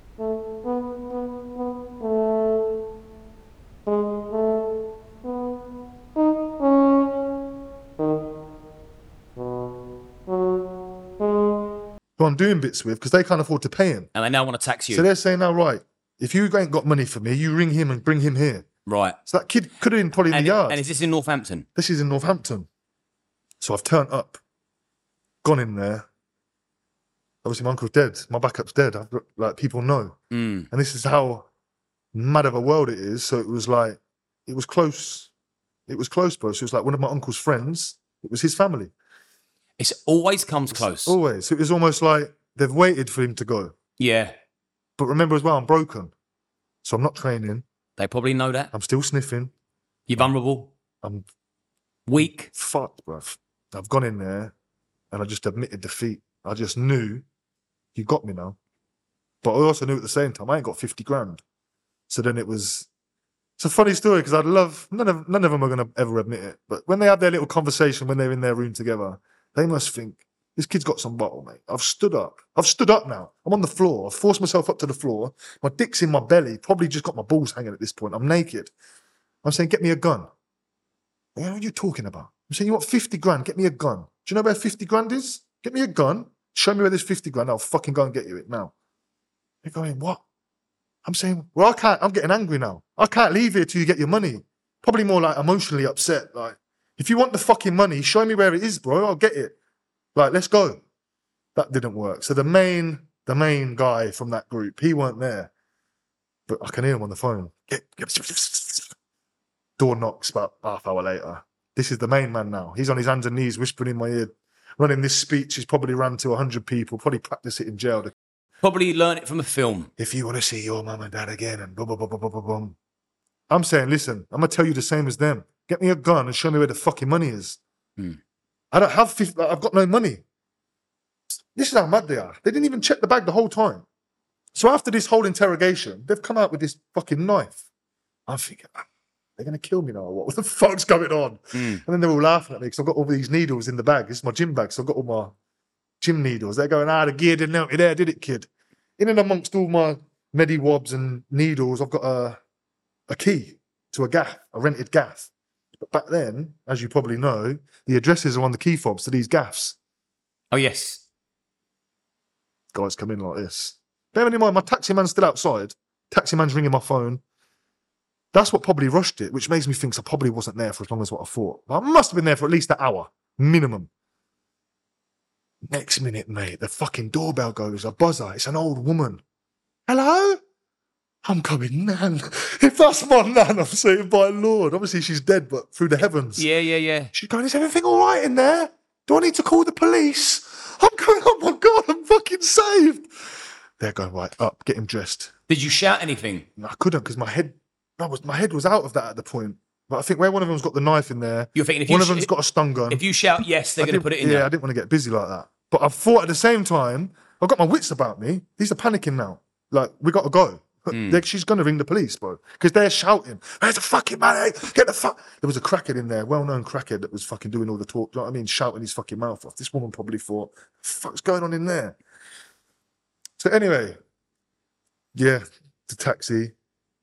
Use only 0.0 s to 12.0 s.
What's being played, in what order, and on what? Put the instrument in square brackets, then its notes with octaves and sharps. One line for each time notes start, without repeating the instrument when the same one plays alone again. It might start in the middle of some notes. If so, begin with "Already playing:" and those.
[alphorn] A3
B3
B3
B3
A3
G#3
A3
B3
D#4
C#4
D#3
B2
F#3
G#3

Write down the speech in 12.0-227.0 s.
who I'm doing bits with because they can't afford to pay him. and they now want to tax you. So they're saying, now, right, if you ain't got money for me, you ring him and bring him here. right. So that kid could have been probably in And, the yard. and is this in Northampton? This is in Northampton. So I've turned up, gone in there. Obviously, my uncle's dead. My backup's dead. I've got, like people know, Mm. and this is how mad of a world it is. So it was like it was close. It was close, bro. So it was like one of my uncle's friends. It was his family. It's always comes close. Always. It was almost like they've waited for him to go. Yeah, But remember as well, I'm broken, so I'm not training. they probably know that. I'm still sniffing. You're vulnerable, I'm weak. fucked, bruv. I've gone in there and I just admitted defeat. I just knew you got me now. But I also knew at the same time I ain't got 50 grand. So then it was, it's a funny story because I'd love, none of, none of them are going to ever admit it. But when they have their little conversation when they're in their room together, they must think, this kid's got some bottle, mate. I've stood up. I've stood up now. I'm on the floor. I've forced myself up to the floor. My dick's in my belly. Probably just got my balls hanging at this point. I'm naked. I'm saying, get me a gun. What are you talking about? I'm saying, you want 50 grand? Get me a gun. Do you know where 50 grand is? Get me a gun. Show me where there's 50 grand. I'll fucking go and get you it now. They're going, what? I'm saying, well, I can't, I'm getting angry now. I can't leave here till you get your money. Probably more like emotionally upset. Like, if you want the fucking money, show me where it is, bro. I'll get it. Like, let's go. That didn't work. So the main, the main guy from that group, he weren't there. But I can hear him on the phone. Get, get, door knocks about half hour later. This is the main man now. He's on his hands and knees whispering in my ear, running this speech. He's probably ran to 100 people, probably practice it in jail. Probably learn it from a film. If you want to see your mum and dad again and blah, blah, blah, blah, blah, blah, blah. I'm saying, listen, I'm going to tell you the same as them. Get me a gun and show me where the fucking money is. Hmm. I don't have 50, I've got no money. This is how mad they are. They didn't even check the bag the whole time. So after this whole interrogation, they've come out with this fucking knife. I'm thinking, "Ah, they're going to kill me now. What What the fuck's going on? Mm. And then they're all laughing at me because I've got all these needles in the bag. This is my gym bag, so I've got all my gym needles. They're going, ah, the gear didn't help you there, did it, kid? In and amongst all my Mediswabs and needles, I've got a, a key to a gaff, a rented gaff. But back then, as you probably know, the addresses are on the key fobs to these gaffs. Oh yes. Guys come in like this. Bearing in mind, my taxi man's still outside. Taxi man's ringing my phone. That's what probably rushed it, which makes me think I probably wasn't there for as long as what I thought. But I must have been there for at least an hour, minimum. Next minute, mate, the fucking doorbell goes, a buzzer. It's an old woman. Hello? I'm going, Nan. If that's my Nan, I'm saying, by Lord. Obviously, she's dead, but through the heavens. Yeah, yeah, yeah. She's going, is everything all right in there? Do I need to call the police? I'm going, oh my God, I'm fucking saved. They're going, right, up, get him dressed. Did you shout anything? I couldn't because my head, I was, my head was out of that at the point. But I think where one of them's got the knife in there, You're thinking if one you of them's got a stun gun. If you shout yes, they're I going to didn't- put it in yeah, I didn't want to get busy like that. But I thought at the same time, I've got my wits about me. These are panicking now. Like, we got to go. Hmm. They- She's going to ring the police, bro. Because they're shouting, "There's a fucking money? Get the fuck. There was a crackhead in there, well known crackhead that was fucking doing all the talk. You know what I mean? Shouting his fucking mouth off. This woman probably thought, fuck's going on in there? So, anyway, yeah, the taxi.